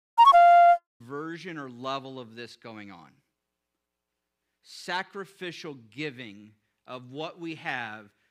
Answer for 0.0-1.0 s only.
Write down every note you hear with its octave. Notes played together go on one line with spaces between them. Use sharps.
A#5
C#6
F5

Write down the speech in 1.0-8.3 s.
version or level of this going on sacrificial giving of what we have